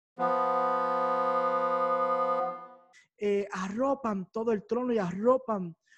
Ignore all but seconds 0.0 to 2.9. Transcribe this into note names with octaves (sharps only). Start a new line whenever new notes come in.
F3 B3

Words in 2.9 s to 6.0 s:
eh, arropan todo el trono y arropan